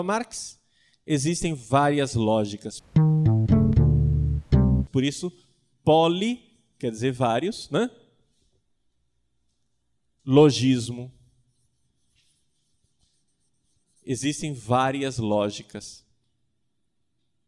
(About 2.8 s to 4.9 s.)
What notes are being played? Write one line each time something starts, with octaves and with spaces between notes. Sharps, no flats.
D#3
A2
D1 G2 C#3 A3
D2 A#2 D3
C#2 C3 G3